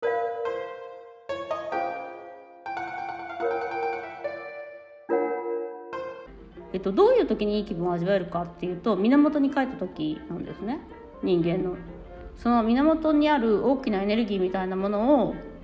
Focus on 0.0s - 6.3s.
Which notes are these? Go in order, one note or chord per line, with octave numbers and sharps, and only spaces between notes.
A#4 B4 D5 F5
C5
C#5
D#5
C#4 F4 G#4 C5 F5 G5
G5
F#5
F#5
G5
F#5
F#5
F5
F4 A#4 C#5 F#5
G5
F#5
G5
G5
F#5
E5
D5
D4 F4 A#4 C#5 F#5
C5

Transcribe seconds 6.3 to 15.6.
えっと、どういう時にいい気分を味わえるかっていうと源に帰った時なんですね人間の。その源にある大きなエネルギーみたいなものを